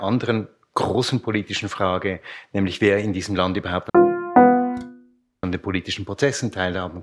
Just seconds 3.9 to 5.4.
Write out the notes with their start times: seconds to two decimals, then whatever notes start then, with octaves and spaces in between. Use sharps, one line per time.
3.94 F4
4.36 B3